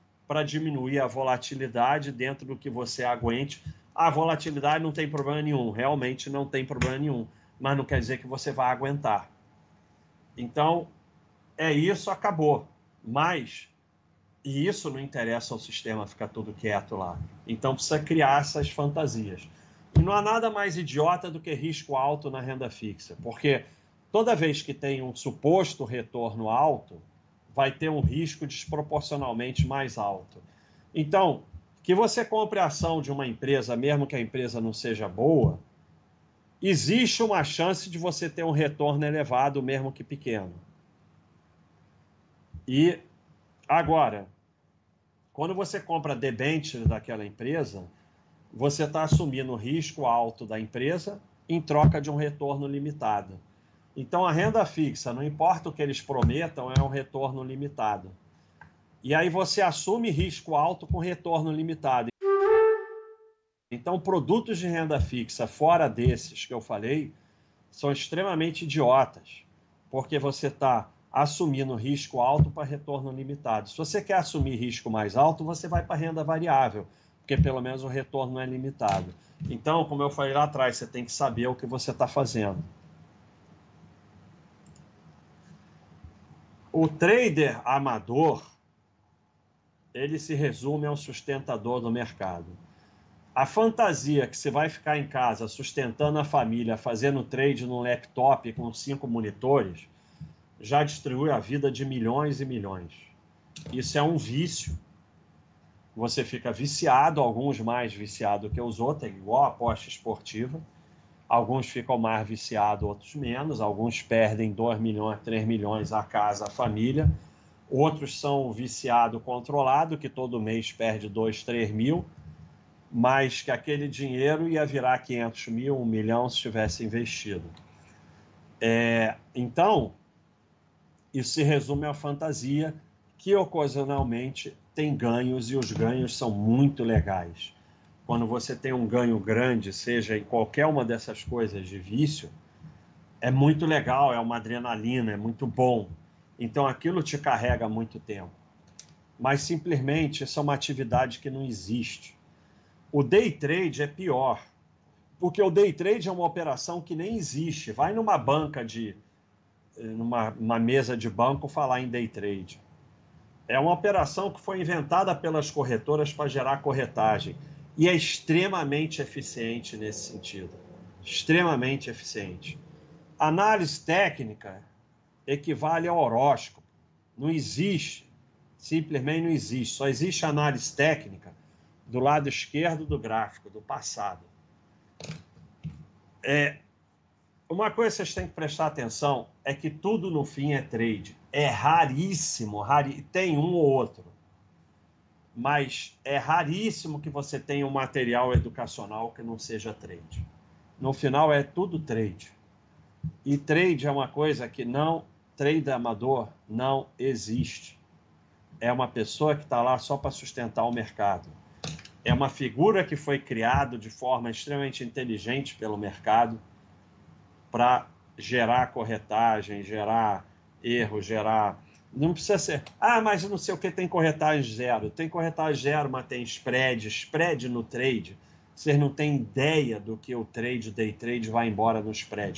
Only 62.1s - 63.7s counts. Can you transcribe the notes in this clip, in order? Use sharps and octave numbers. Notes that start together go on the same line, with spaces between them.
G4
G4
A4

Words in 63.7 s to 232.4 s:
Então, produtos de renda fixa fora desses que eu falei são extremamente idiotas, porque você está assumindo risco alto para retorno limitado. Se você quer assumir risco mais alto, você vai para renda variável, porque pelo menos o retorno é limitado. Então, como eu falei lá atrás, você tem que saber o que você está fazendo. O trader amador, ele se resume ao sustentador do mercado. A fantasia que você vai ficar em casa sustentando a família, fazendo trade no laptop com cinco monitores, já destruiu a vida de milhões e milhões. Isso é um vício. Você fica viciado, alguns mais viciados que os outros, igual a aposta esportiva. Alguns ficam mais viciados, outros menos. Alguns perdem 2 milhões, 3 milhões a casa, a família. Outros são viciado controlado, que todo mês perde 2, 3 mil mas que aquele dinheiro ia virar 500 mil, 1 milhão se tivesse investido. É, então, isso se resume à fantasia que ocasionalmente tem ganhos e os ganhos são muito legais. Quando você tem um ganho grande, seja em qualquer uma dessas coisas de vício, é muito legal, é uma adrenalina, é muito bom. Então aquilo te carrega muito tempo. Mas simplesmente isso é uma atividade que não existe. O day trade é pior, porque o day trade é uma operação que nem existe. Vai numa banca de, numa mesa de banco falar em day trade. É uma operação que foi inventada pelas corretoras para gerar corretagem e é extremamente eficiente nesse sentido. Extremamente eficiente. Análise técnica equivale ao horóscopo. Não existe, simplesmente não existe. Só existe análise técnica do lado esquerdo do gráfico, do passado. É, uma coisa que vocês têm que prestar atenção é que tudo no fim é trade. É raríssimo, rari... tem um ou outro, mas é raríssimo que você tenha um material educacional que não seja trade. No final é tudo trade. E trade é uma coisa que não, trade amador não existe. É uma pessoa que está lá só para sustentar o mercado é uma figura que foi criada de forma extremamente inteligente pelo mercado para gerar corretagem, gerar erro, gerar. Não precisa ser. Ah, mas não sei o que tem corretagem zero. Tem corretagem zero, mas tem spread. Spread no trade. Vocês não têm ideia do que o trade, day trade, vai embora no spread.